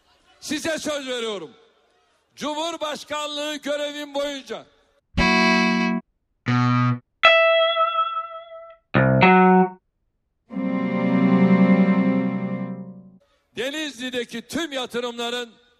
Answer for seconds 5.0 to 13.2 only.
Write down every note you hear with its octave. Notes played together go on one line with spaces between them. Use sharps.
F#3 A#3 E4 F#4
B2
E5
C2
F#3
C3 F#3 G3 A#3 C4